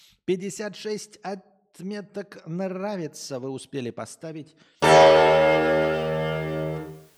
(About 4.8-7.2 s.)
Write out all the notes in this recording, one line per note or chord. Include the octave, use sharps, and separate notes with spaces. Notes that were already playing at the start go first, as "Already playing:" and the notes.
D#2 A4